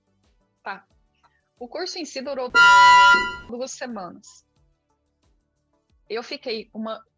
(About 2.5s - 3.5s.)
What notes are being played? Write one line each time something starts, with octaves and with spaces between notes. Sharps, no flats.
B5 F6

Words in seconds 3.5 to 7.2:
duas semanas. Eu fiquei uma